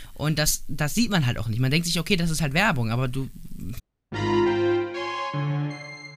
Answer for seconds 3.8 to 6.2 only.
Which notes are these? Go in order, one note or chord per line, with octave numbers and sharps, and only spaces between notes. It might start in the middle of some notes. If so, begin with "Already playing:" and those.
G#1 G#2 F4 A#5 B5
F4 C5 G5
C#5 G#5 C6
D3
C7